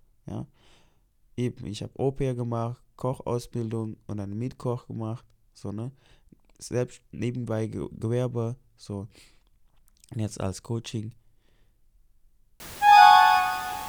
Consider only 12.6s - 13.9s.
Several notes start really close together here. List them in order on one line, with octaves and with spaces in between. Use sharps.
G#5 A5 D#6 F#5 C#6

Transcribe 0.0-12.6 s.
Ja, eben, ich habe Au-pair gemacht, Kochausbildung und dann Mietkoch gemacht. So, ne, selbst nebenbei Gewerbe. So, und jetzt als Coaching.